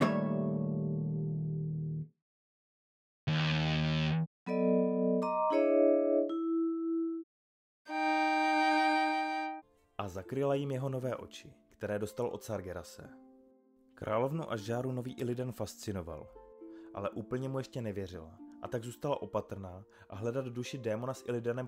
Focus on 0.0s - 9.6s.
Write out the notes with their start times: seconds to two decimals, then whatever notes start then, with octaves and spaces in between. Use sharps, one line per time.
0.01 D#2 A#2 G3 A3 C#5 E5
3.28 D#2
4.46 F#3 B3 A4 D5 D#5
5.22 D#5 A#5 C6 D6
5.50 D4 E4 G#4 C#5 D#5 E5
6.29 E4
7.91 D#4 G5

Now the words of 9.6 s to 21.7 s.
A zakryla jim jeho nové oči, které dostal od Sargerase. Královnu a žáru nový Illidan fascinoval, ale úplně mu ještě nevěřila a tak zůstala opatrná a hledat duši démona s Illidanem